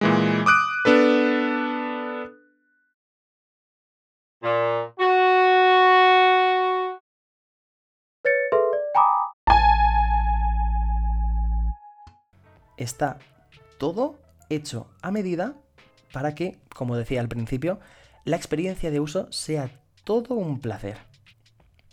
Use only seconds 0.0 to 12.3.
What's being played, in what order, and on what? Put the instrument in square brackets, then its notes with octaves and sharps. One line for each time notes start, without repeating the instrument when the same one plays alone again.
[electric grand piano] A#2 E3 G#3
D6 D#6 F#6 D7
B3 D4 A4 B4
[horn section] A#2
F#4
[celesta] B4 C#5 A6 C#7
G#4 A4 B4 E5 C6
D5
G5 G#5 A#5 B5 D6 D#6
[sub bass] A1 [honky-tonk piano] G#5 A5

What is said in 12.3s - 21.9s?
Está todo hecho a medida para que, como decía al principio, la experiencia de uso sea todo un placer.